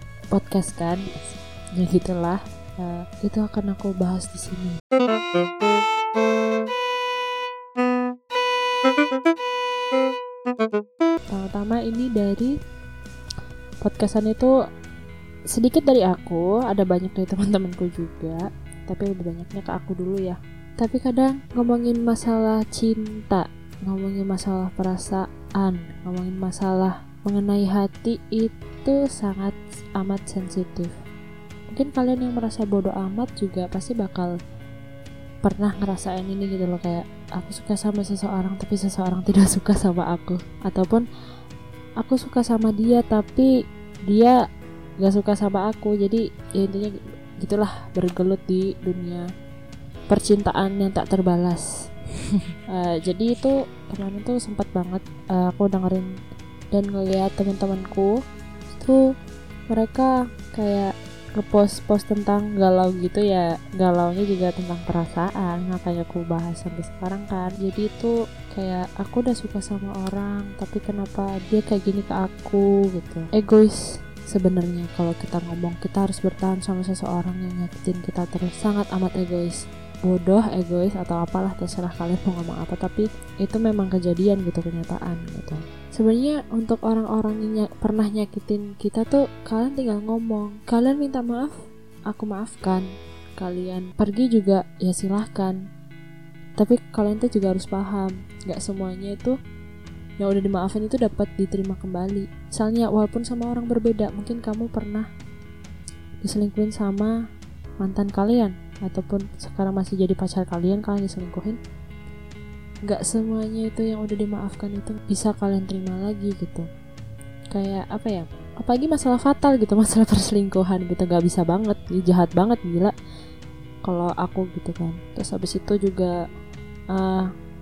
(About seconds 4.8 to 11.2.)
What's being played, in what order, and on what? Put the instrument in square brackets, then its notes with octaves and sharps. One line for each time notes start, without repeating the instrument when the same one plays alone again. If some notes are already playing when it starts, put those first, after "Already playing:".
[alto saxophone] C4
B3
[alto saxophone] A3 [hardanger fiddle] F4
[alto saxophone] F3
[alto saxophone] G#3 [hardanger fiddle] A4
[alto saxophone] A3 [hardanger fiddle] C5
[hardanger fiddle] B4
[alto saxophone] B3
[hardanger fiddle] B4
[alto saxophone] C4
D4
C4
E4
[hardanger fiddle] B4
[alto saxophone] C4
B3
A3
G#3
E4